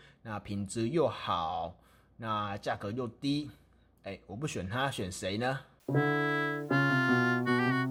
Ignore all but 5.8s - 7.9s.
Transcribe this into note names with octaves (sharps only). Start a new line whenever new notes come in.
C#3
D3 E4
C#3 F4
C3
B2
B2 F#4
G4
C3
F#4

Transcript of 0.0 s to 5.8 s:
那品质又好，那价格又低，哎，我不选它，选谁呢？